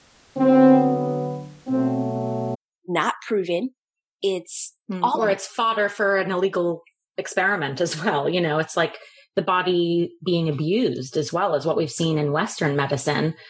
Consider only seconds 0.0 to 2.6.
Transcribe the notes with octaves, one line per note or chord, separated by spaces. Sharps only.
D3 F#3 B3 C4
B2 F#3 A3 C4